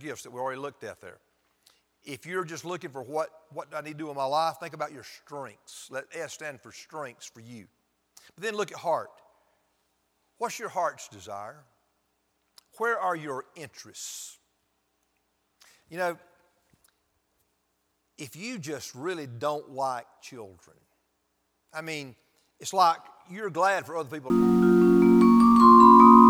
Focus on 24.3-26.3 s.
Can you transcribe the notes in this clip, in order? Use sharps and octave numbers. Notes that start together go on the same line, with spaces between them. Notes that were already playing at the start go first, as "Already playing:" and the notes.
Already playing: F#3 A#3 C#4 F4 D#6
F#3
F4
C#4
A#3
A#3 C#6
A#3 D6
C#6
F4 C6
C#4 B5
A#3 D#6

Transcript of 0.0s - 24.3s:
gifts that we already looked at there. If you're just looking for what, what I need to do in my life, think about your strengths. Let S stand for strengths for you. But then look at heart. What's your heart's desire? Where are your interests? You know, if you just really don't like children, I mean, it's like you're glad for other people